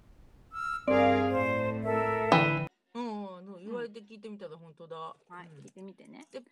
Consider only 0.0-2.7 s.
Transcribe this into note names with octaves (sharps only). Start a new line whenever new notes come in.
E6 F6
G2 C4 G#4 A#4 D5 F5
A2 A3 C5
A4 A#4 E5
D3 E3 G5